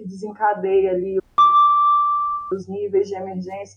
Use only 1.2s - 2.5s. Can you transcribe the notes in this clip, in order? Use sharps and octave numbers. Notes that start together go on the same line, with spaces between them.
D6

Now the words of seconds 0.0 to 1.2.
desencadeia ali